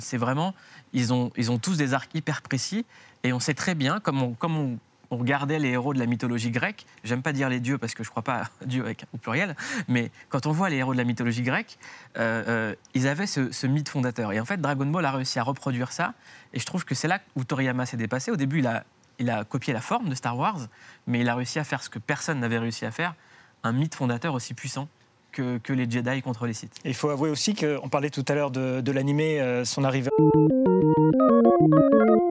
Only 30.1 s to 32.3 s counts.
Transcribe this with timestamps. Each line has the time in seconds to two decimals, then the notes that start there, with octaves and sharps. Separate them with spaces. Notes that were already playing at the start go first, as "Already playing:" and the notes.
Already playing: A4
30.18 D#3
30.34 D#3
30.50 C4
30.66 F#3 A#4
30.82 D#3
30.97 D#3
31.13 C4
31.20 D#5
31.29 A#3 C#5
31.45 F4 C#5
31.60 D#3
31.72 C#5
31.77 C#4 D#5
31.92 A3 C#5
32.00 F5
32.08 F4 D#5